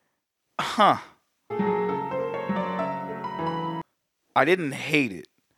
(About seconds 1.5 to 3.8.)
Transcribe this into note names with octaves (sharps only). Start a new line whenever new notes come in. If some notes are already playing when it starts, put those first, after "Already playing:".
Already playing: A#2 A3 G#4 A4
F#3
G#4
C#3 A4
C5
A#3
C#5
F#3
D5
C#3 E5
A3
B5
E3
B5